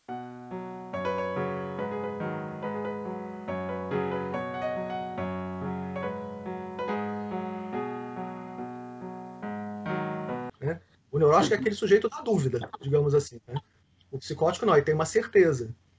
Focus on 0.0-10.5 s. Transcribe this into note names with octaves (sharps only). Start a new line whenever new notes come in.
B2 F#5
F#3
F#2 C#5
B4
C#5
C#3 F#3
G#2 B4
G#4
B4
D#3 F#3
G#2 B4
G#4
B4
F#3
F#2 C#5
B4
C#3 F#3 G#4
B4
B2 C#5
F#5
D#5
F#3
F#5
F#2 C#5
C#3 F#3
C#5
G#2 B4
F#3
B4
G#2 G#4
F#3
B2 G#4
F#3
B2
F#3
G#2
D#3 F#3
B2 B4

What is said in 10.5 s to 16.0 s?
Né? O neurótico é aquele sujeito da dúvida, digamos assim. Né? O psicótico não, ele tem uma certeza.